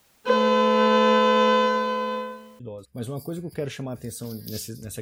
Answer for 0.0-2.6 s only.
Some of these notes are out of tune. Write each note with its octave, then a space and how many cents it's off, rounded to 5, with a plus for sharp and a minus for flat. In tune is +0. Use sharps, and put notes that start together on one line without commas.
A3 -10 B4 +45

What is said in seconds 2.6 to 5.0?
dose. Mas uma coisa que eu quero chamar a atenção nesse, nessa